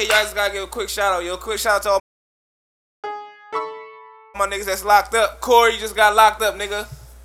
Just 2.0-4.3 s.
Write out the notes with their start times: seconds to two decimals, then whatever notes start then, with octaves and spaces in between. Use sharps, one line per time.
3.04 G#4
3.53 A4 B5 C#6 E6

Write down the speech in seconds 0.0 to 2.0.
here, y'all just gotta give a quick shout out. Yo, quick shout out to all